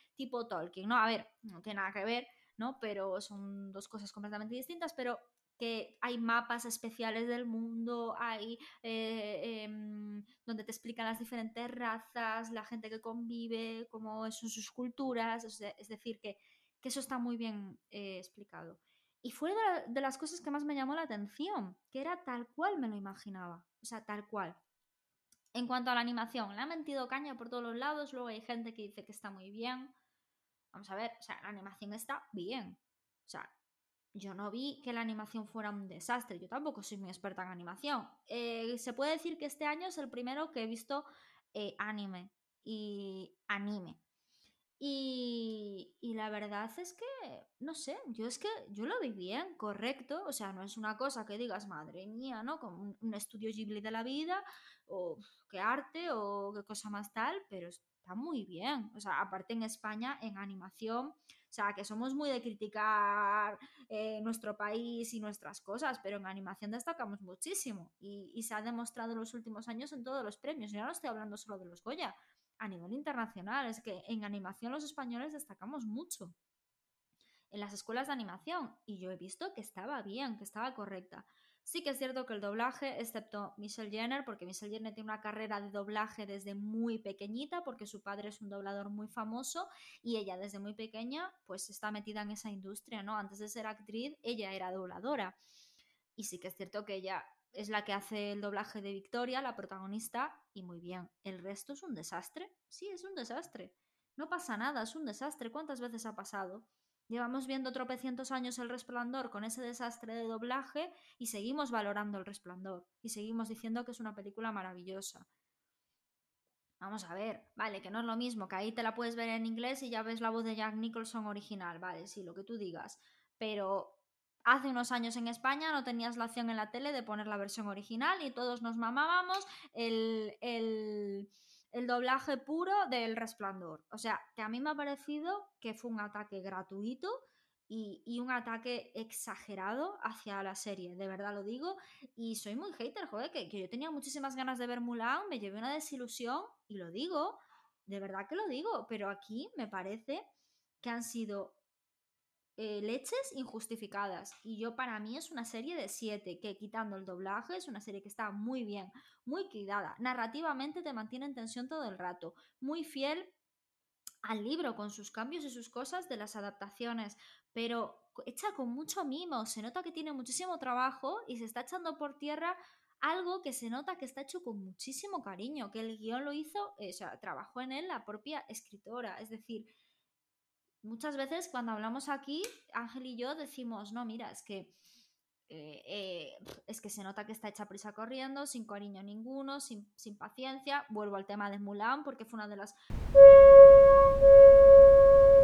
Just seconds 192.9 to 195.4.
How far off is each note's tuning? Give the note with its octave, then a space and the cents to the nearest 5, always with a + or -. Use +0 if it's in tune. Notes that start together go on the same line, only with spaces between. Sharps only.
C#5 -15
C#5 -15